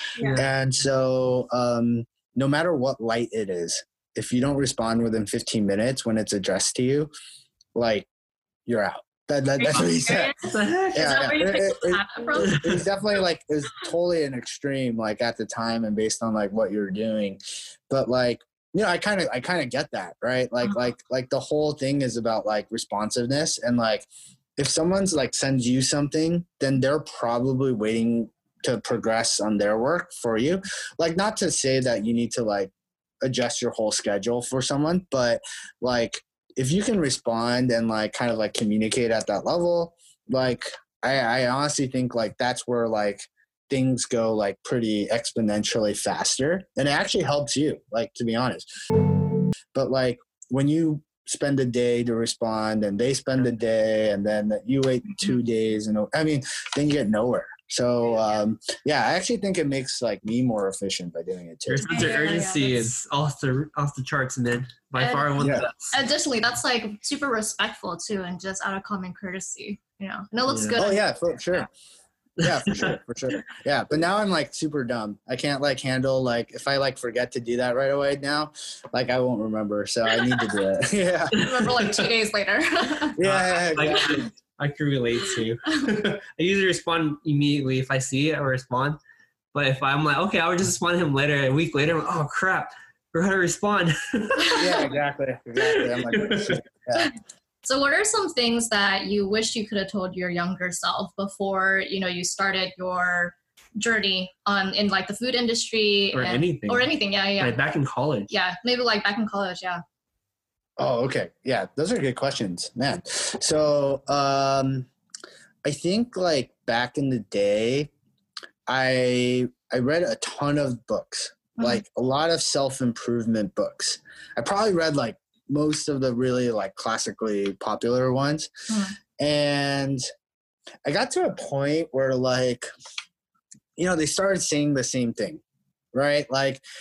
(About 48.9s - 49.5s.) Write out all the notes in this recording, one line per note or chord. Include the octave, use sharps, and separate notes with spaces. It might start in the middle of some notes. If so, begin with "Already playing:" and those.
Already playing: G2 D3 F#3 B3 A4
D3 F#3 B3